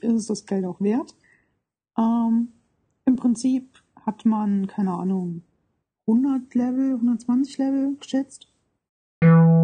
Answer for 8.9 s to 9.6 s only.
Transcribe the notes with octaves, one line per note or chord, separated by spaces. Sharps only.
E3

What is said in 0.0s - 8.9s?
Ist es das Geld auch wert? Ähm, Im Prinzip hat man, keine Ahnung, 100 Level, 120 Level geschätzt.